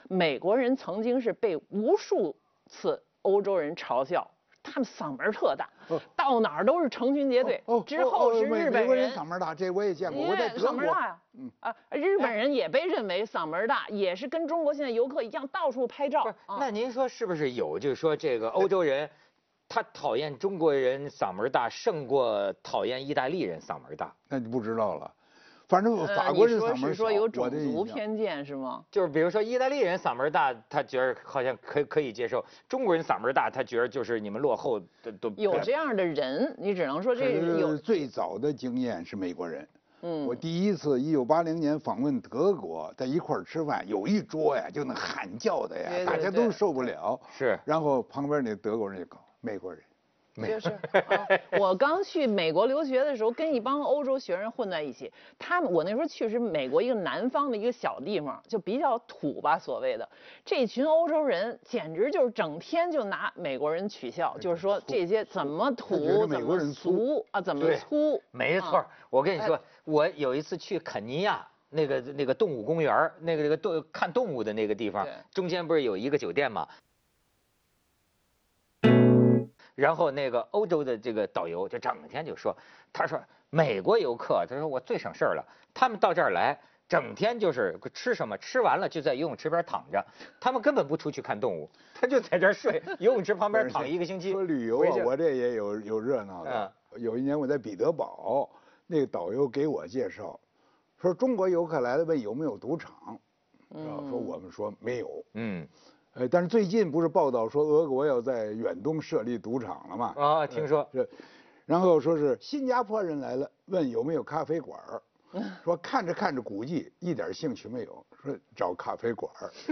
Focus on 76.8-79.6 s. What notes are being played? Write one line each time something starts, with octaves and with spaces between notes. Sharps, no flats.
B2 A3 C#4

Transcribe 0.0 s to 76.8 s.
美国人曾经是被无数次欧洲人嘲笑。他们嗓门特大，到哪儿都是成群结队。之后是日本人嗓门大，这我也见过。我在嗓门大呀，嗯啊，日本人也被认为嗓门大，也是跟中国现在游客一样到处拍照。那您说是不是有？就是说这个欧洲人，他讨厌中国人嗓门大，胜过讨厌意大利人嗓门大？那就不知道了。反正法国人嗓门说有种族偏见是吗？就是比如说意大利人嗓门大，他觉得好像可可以接受；中国人嗓门大，他觉得就是你们落后的都。有这样的人，你只能说这有。最早的经验是美国人。嗯。我第一次一九八零年访问德国，在一块儿吃饭，有一桌呀，就那喊叫的呀，大家都受不了。是。然后旁边那德国人就搞，美国人。就是，我刚去美国留学的时候，跟一帮欧洲学生混在一起。他们，我那时候去是美国一个南方的一个小地方，就比较土吧，所谓的。这群欧洲人简直就是整天就拿美国人取笑，就是说这些怎么土，怎么俗啊，怎么粗。没错，我跟你说，我有一次去肯尼亚。那个那个动物公园那个那个动看动物的那个地方，中间不是有一个酒店吗？